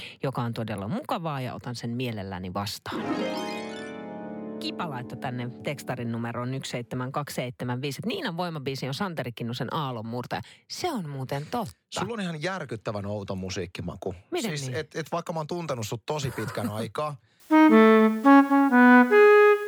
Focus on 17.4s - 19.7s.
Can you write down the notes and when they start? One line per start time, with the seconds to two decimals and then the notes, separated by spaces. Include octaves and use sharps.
17.50 D#4
17.71 A3
18.24 C#4
18.50 C#4
18.71 B3
19.10 G#4